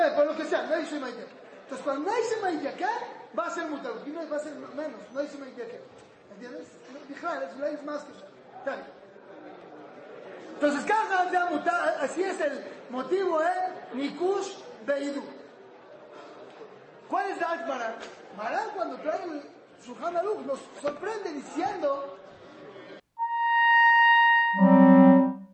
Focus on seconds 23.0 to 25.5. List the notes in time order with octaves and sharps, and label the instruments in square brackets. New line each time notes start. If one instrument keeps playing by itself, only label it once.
[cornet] A#5
[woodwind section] F#3 G3 C4